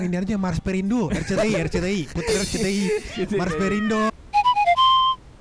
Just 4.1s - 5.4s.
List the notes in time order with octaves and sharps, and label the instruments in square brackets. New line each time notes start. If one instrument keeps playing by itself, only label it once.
[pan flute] G#5
B5
G#5
F5
C6